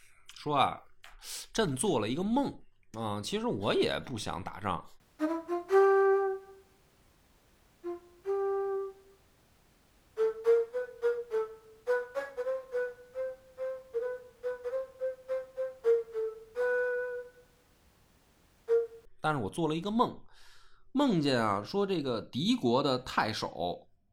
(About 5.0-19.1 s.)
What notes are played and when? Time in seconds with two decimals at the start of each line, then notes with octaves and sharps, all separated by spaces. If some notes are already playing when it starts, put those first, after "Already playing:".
5.20 D#4
5.28 E4
5.48 F4
5.70 G4
7.83 F4
8.25 G4
10.17 A4
10.45 A#4
10.74 B4
11.02 A#4
11.31 A4
11.87 B4
12.15 C#5
12.37 B4
12.45 C5
12.73 B4
13.15 C5
13.58 C5
13.94 A#4
14.00 B4
14.43 B4
14.64 B4
14.71 C5
15.00 C5
15.29 C5
15.57 C5
15.84 A#4
16.13 A4
16.56 B4
18.68 A#4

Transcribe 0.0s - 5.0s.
说啊，朕做了一个梦啊，其实我也不想打仗，